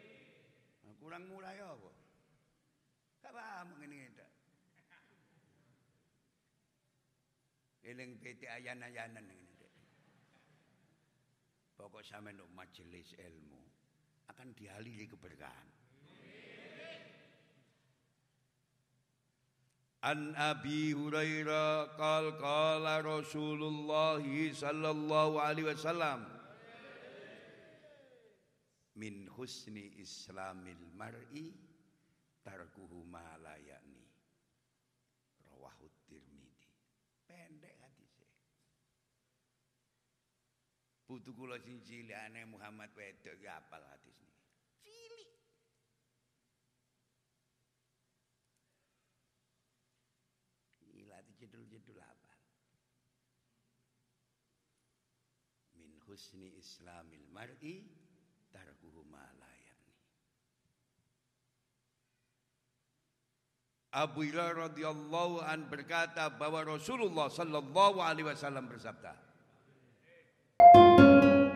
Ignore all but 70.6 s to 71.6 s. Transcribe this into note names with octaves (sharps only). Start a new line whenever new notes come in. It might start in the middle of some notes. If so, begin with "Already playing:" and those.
Already playing: F5
F4
C#4
C#4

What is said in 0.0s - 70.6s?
Kurang mulai apa? Gak paham ini Eling PT ayan-ayanan ngene. Pokok sampean majelis ilmu akan dialiri keberkahan. An Abi Hurairah qal qala Rasulullah sallallahu alaihi wasallam min husni islamil mar'i tarkuhu ma la ya'ni rawahu Tirmidzi pendek Putu kula sing cilikane Muhammad wedok ki apal hadis niki. Cilik. Gila jedul-jedul apal. Min husni islamil mar'i tarkuhu ma la Abu Hurairah radhiyallahu an berkata bahwa Rasulullah sallallahu alaihi wasallam bersabda